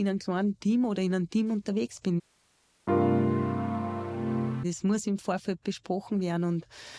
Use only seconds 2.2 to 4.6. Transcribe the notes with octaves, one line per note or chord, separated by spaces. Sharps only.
G2 C3 A3 F4 A#4